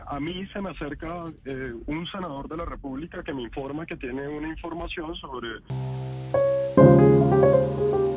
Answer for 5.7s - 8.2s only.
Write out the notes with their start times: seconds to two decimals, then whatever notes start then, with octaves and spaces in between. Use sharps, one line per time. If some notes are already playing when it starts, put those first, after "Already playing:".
Already playing: C2 C3
6.34 C#5
6.77 D#2 C#3 F3 G#3 C5
6.99 G#4
7.21 F4
7.32 G4
7.43 C#5
7.53 C5
7.78 G#4
7.93 G4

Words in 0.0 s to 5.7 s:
a mí se me acerca eh, un senador de la República que me informa que tiene una información sobre